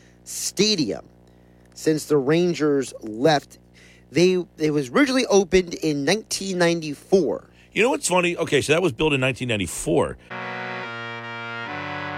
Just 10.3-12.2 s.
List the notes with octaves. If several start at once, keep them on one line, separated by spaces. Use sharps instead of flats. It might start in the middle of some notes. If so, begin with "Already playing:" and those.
Already playing: B2 F#3 A#3
B4
A#2 A#3 A#4
A#4
G2 D3 F#3 B4